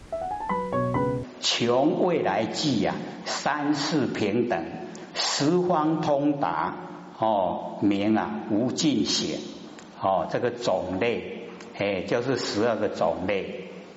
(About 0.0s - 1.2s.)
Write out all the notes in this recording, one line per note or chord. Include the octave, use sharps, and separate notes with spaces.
E5
F#5
G#5
A5
F#3 B4 B5
B2 C#5 C#6
C#2 B4 B5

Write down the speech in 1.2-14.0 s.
穷未来际啊，三世平等，十方通达哦，名啊无尽显哦，这个种类哎，就是十二个种类